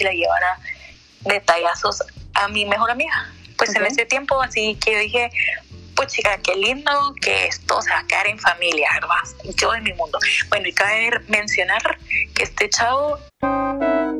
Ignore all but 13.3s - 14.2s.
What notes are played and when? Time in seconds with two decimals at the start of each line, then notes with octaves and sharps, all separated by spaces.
13.43 G#1 C#4 D#4 C5 G5
13.81 C4 D#4 E4 A#4 E5 F#5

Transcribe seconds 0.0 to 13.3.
le llevara detallazos a mi mejor amiga. Pues en ese tiempo, así que yo dije, pues chica, qué lindo que esto se va a quedar en familia, ¿verdad? Yo en mi mundo. Bueno, y cabe mencionar que este chavo,